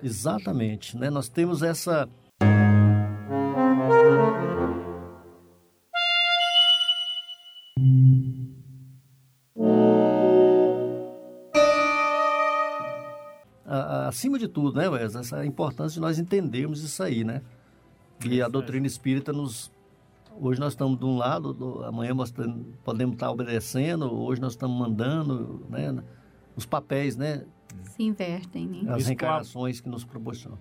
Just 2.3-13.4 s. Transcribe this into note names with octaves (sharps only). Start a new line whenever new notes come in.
G#2
C#3
C4
C3
A#4
C#3
A3
F3
F2
F5
F#7
C3
B2 F#3 A3 D#4
F#4
D4 D#5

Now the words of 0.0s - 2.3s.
exatamente, né? Nós temos essa